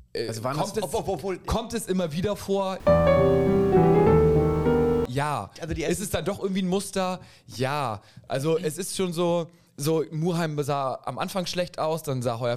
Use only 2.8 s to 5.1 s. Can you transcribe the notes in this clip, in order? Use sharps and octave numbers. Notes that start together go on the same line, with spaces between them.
E2 D5
C#5
C3
G3
E3 F#4
G4
G#4
D#2 A4
D#3
B3 A#4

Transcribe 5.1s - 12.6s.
Ja. Also die ist es dann doch irgendwie ein Muster? Ja. Also es ist schon so, so Murheim sah am Anfang schlecht aus, dann sah Heuer